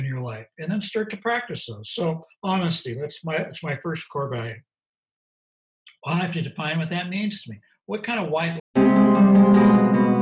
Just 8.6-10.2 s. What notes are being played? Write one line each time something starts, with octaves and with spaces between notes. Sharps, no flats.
C3 G#3 C4
G#3
F3 G3
G#3
B2 G#3
B2